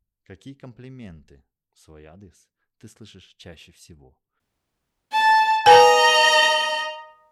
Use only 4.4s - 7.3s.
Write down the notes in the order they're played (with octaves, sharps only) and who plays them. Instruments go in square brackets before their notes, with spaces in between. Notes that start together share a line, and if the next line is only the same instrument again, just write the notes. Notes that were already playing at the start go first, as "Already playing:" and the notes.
[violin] A5
[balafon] B4 G#5 [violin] D#5 A#5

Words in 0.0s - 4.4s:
какие комплименты в свой адрес ты слышишь чаще всего?